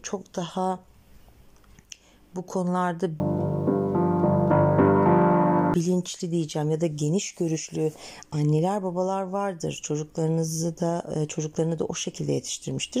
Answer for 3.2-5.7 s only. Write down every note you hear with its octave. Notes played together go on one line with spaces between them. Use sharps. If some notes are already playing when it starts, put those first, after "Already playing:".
Already playing: G1 G2 F3
G1
G2
F3
G1
G1
G2
F3